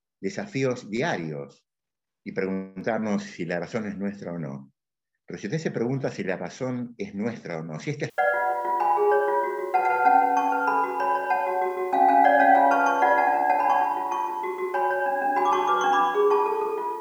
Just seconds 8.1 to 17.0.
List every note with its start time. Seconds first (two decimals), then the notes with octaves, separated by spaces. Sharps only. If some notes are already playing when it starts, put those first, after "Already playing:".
8.18 B4 D5 F#5
8.34 F4
8.50 F4
8.65 F4
8.80 F4 G#5 B5
8.97 G#4
9.12 C#5
9.28 F4
9.43 F#4
9.58 F#4
9.74 B4 F#5 A5
9.85 F#5 A5
9.90 B4
10.05 C#4 F#5 A5
10.22 B4
10.37 C#4 A5 C#6
10.52 B4
10.67 A4 G#5 B5
10.83 F#4
11.00 C#5 G#5 B5
11.15 C#5
11.30 C#5 F#5 A5
11.47 F#4
11.61 F#4
11.77 F#4
11.93 C#4 F5 G#5
12.09 C#4 F5 G#5
12.24 C#5 D5 F#5
12.39 C#4 C#5 F5
12.55 F4 F5 G#5
12.71 B4 A5 C#6
12.86 B4 A5 C#6
13.02 F4 D5 F#5
13.17 D4 F#5 A5
13.34 D4
13.49 C#5 F#5 A5
13.59 G#5 B5
13.65 D4 A5 C#6
13.81 F4
13.96 F4
14.11 F4 A5 C#6
14.28 F4
14.43 F#4
14.58 F#4
14.74 C#5 G#5 B5
14.91 C#5
15.06 D4
15.22 D4
15.36 F#4 G#5 B5
15.45 D6
15.52 F#4 A5 C#6
15.68 B4 D6
15.81 D4 C#6
15.93 B5 D6
15.99 D4
16.14 G#4
16.30 F4 A5 C#6
16.46 A4
16.61 A4
16.77 F4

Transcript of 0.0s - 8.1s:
desafíos diarios y preguntarnos si la razón es nuestra o no. Pero si usted se pregunta si la razón es nuestra o no, si esta es